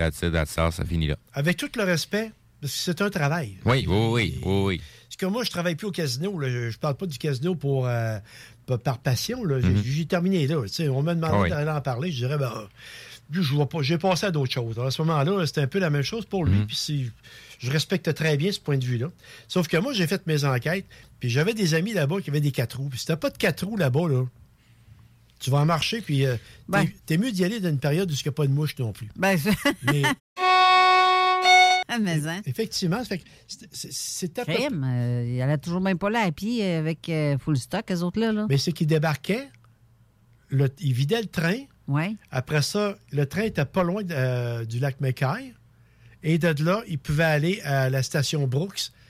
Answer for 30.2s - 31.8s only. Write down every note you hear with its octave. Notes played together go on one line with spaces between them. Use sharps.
F#4
F#5